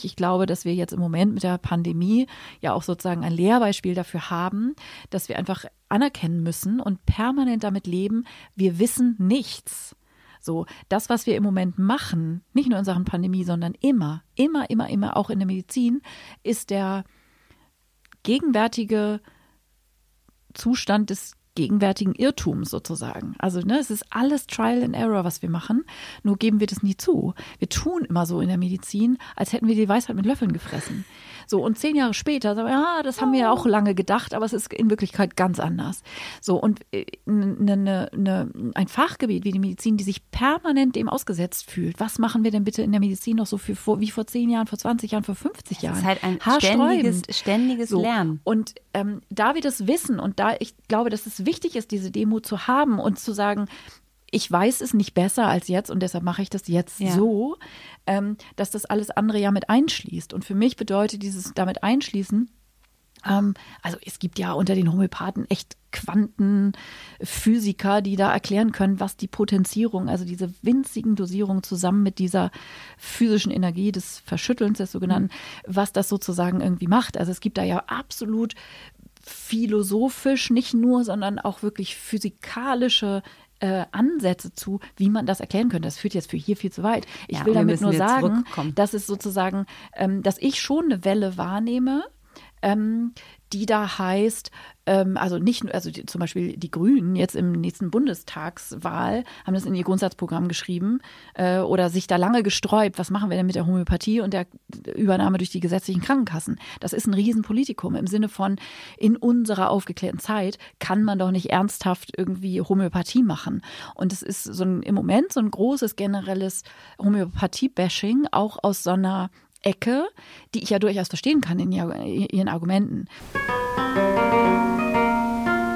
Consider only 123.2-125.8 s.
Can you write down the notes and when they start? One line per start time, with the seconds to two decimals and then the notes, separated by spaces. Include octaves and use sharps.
123.35 C#5
123.48 B3
123.77 C4
123.96 G3
124.16 A#3
124.32 A#3
124.45 F#3
124.78 D#5
124.94 A#3
125.46 F4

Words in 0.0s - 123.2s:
Ich glaube, dass wir jetzt im Moment mit der Pandemie ja auch sozusagen ein Lehrbeispiel dafür haben, dass wir einfach anerkennen müssen und permanent damit leben, wir wissen nichts. So, das, was wir im Moment machen, nicht nur in Sachen Pandemie, sondern immer, immer, immer, immer auch in der Medizin, ist der gegenwärtige Zustand des gegenwärtigen Irrtums sozusagen. Also ne, es ist alles Trial and Error, was wir machen, nur geben wir das nie zu. Wir tun immer so in der Medizin, als hätten wir die Weisheit mit Löffeln gefressen. So, und zehn Jahre später sagen wir, ja, das haben wir ja auch lange gedacht, aber es ist in Wirklichkeit ganz anders. So, und ne, ne, ne, ein Fachgebiet wie die Medizin, die sich permanent dem ausgesetzt fühlt, was machen wir denn bitte in der Medizin noch so für, wie vor zehn Jahren, vor 20 Jahren, vor 50 Jahren? Das ist halt ein ständiges, ständiges so. Lernen. Und ähm, da wir das wissen und da ich glaube, dass es wichtig ist, diese Demo zu haben und zu sagen, ich weiß es nicht besser als jetzt und deshalb mache ich das jetzt ja. so, ähm, dass das alles andere ja mit einschließt. Und für mich bedeutet dieses damit einschließen, ähm, also es gibt ja unter den Homöopathen echt Quantenphysiker, die da erklären können, was die Potenzierung, also diese winzigen Dosierungen zusammen mit dieser physischen Energie des Verschüttelns des sogenannten, mhm. was das sozusagen irgendwie macht. Also es gibt da ja absolut philosophisch nicht nur, sondern auch wirklich physikalische äh, Ansätze zu, wie man das erklären könnte. Das führt jetzt für hier viel zu weit. Ich ja, will damit nur sagen, dass es sozusagen, ähm, dass ich schon eine Welle wahrnehme, ähm, die da heißt, ähm, also nicht nur, also die, zum Beispiel die Grünen jetzt im nächsten Bundestagswahl haben das in ihr Grundsatzprogramm geschrieben äh, oder sich da lange gesträubt, was machen wir denn mit der Homöopathie und der Übernahme durch die gesetzlichen Krankenkassen? Das ist ein Riesenpolitikum im Sinne von, in unserer aufgeklärten Zeit kann man doch nicht ernsthaft irgendwie Homöopathie machen. Und es ist so ein, im Moment so ein großes generelles Homöopathie-Bashing, auch aus so einer Ecke, die ich ja durchaus verstehen kann in ihren Argumenten